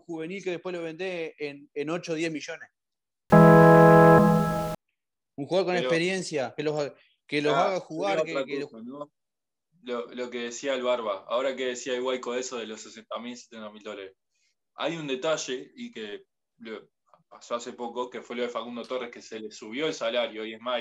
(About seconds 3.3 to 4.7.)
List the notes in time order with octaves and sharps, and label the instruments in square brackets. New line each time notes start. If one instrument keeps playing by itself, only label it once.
[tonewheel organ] E3 G#3